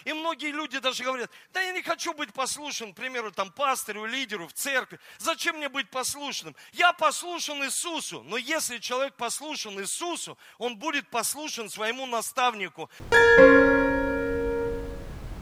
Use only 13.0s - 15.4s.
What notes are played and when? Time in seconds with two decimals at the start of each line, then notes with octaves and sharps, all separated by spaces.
13.12 A#4 G#6 A6
13.38 C#4 C5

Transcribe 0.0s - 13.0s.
И многие люди даже говорят, да я не хочу быть послушен, к примеру, там пастору, лидеру в церкви. Зачем мне быть послушным? Я послушен Иисусу. Но если человек послушен Иисусу, он будет послушен своему наставнику.